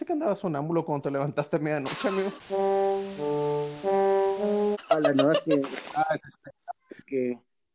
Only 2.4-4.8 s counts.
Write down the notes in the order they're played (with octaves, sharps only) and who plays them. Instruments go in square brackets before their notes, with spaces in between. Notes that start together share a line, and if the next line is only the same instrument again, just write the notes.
[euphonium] G3
D3
G3
G#3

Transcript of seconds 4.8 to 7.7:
A la no, es que, ah, es que